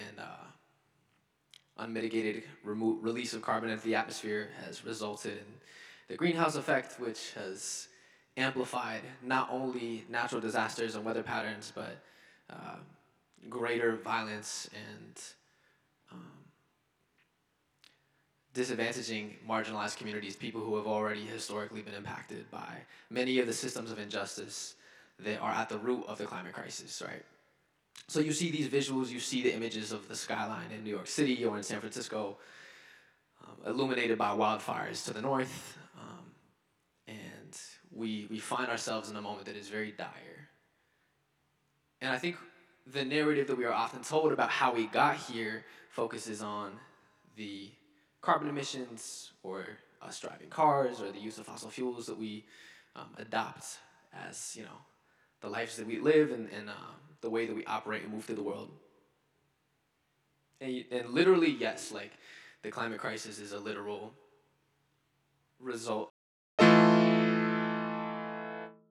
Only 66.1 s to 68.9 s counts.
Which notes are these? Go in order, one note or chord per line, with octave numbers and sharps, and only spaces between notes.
E3 A3 F4 A4 D#5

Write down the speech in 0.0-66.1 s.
and uh, unmitigated remo- release of carbon into the atmosphere has resulted in the greenhouse effect, which has amplified not only natural disasters and weather patterns, but uh, greater violence and um, disadvantaging marginalized communities, people who have already historically been impacted by many of the systems of injustice that are at the root of the climate crisis, right? So you see these visuals, you see the images of the skyline in New York City or in San Francisco, um, illuminated by wildfires to the north, um, and we we find ourselves in a moment that is very dire. And I think the narrative that we are often told about how we got here focuses on the carbon emissions or us driving cars or the use of fossil fuels that we um, adopt as you know the lives that we live and, and um, the way that we operate and move through the world. And, and literally, yes, like the climate crisis is a literal result